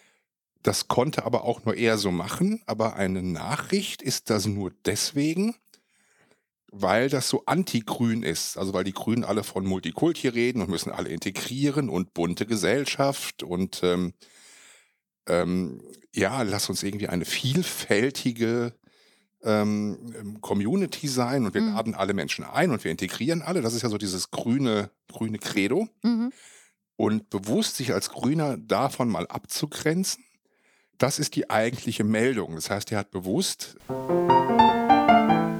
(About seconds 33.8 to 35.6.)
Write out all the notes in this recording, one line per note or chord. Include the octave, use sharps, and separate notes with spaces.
C3
F3
C3 A#5
A#3
A5
A#3
D4 G5
A3 F5
E3 G5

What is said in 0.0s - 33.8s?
Das konnte aber auch nur er so machen. Aber eine Nachricht ist das nur deswegen, weil das so anti-grün ist. Also weil die Grünen alle von Multikulti reden und müssen alle integrieren und bunte Gesellschaft und ähm, ähm, ja, lass uns irgendwie eine vielfältige ähm, Community sein und wir Mhm. laden alle Menschen ein und wir integrieren alle. Das ist ja so dieses grüne, grüne Credo. Mhm. Und bewusst sich als Grüner davon mal abzugrenzen, das ist die eigentliche Meldung. Das heißt, er hat bewusst